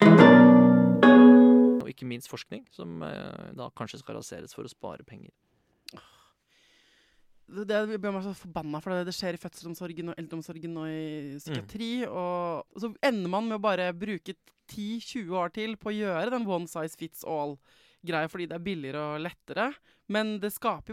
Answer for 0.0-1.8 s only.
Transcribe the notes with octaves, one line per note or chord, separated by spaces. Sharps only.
E3 G#3
F#2 B2 D4 A#4 D5
B3 G#4 C#5